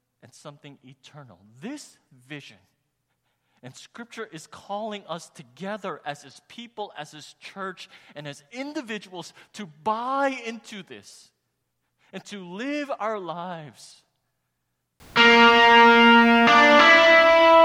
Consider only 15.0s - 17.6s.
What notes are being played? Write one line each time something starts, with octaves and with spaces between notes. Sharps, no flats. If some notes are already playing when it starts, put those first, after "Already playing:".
A#3
D4
E4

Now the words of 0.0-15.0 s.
and something eternal. This vision and Scripture is calling us together as His people, as His church, and as individuals to buy into this and to live our lives,